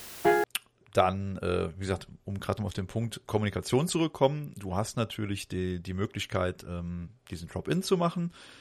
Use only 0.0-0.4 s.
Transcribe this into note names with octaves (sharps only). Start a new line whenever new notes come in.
F4 G#4